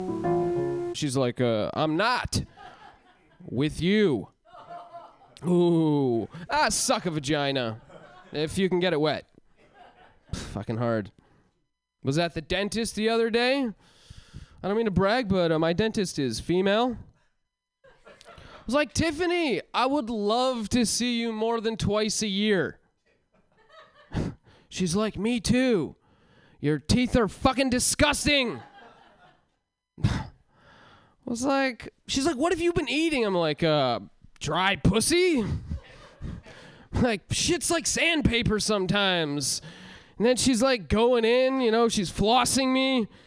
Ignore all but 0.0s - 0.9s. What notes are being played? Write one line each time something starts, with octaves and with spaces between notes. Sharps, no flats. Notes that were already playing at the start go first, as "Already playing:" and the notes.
Already playing: F#3
A2
E2 F4
F3
C#3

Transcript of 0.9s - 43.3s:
She's like, uh, I'm not. With you. Ooh. Ah, suck a vagina. If you can get it wet. Fucking hard. Was at the dentist the other day. I don't mean to brag, but uh, my dentist is female. I was like, Tiffany, I would love to see you more than twice a year. She's like, me too. Your teeth are fucking disgusting. I was like, she's like, what have you been eating? I'm like, uh, dry pussy? like, shit's like sandpaper sometimes. And then she's like going in, you know, she's flossing me.